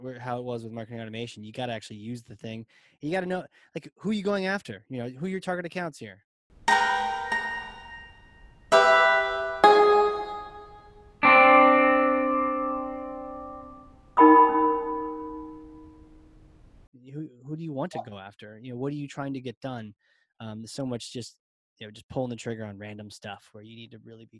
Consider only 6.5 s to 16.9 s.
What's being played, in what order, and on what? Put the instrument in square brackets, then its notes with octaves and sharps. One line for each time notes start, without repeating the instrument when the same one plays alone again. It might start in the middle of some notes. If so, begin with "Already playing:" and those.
[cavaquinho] A#4 B4 G5 A#5
A#5
G4 B4 E5
[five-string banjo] G#4
[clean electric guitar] C4 D4
[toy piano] D#4 A#4 G5 B5 D#6
C#4